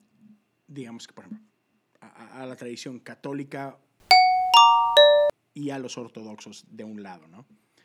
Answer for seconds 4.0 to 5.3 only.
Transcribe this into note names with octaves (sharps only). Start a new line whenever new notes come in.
F#5
A#5 D6
D5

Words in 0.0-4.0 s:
digamos que, por ejemplo, a la tradición católica